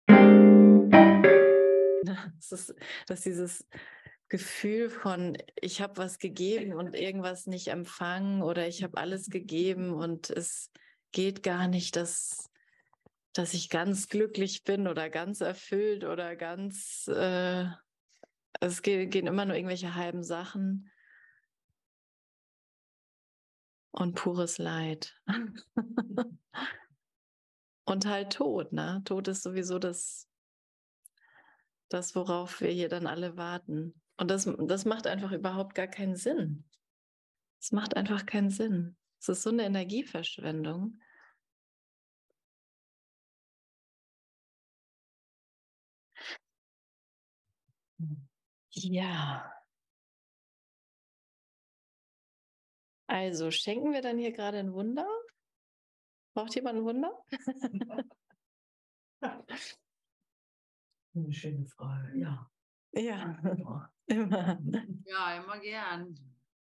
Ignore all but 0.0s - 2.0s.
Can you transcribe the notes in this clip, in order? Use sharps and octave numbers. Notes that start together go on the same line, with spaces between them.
G#3 A#3 C4 D4 G4
G2 D#4 E4 D#5 G5 B5
G4 G#4 C#5 D5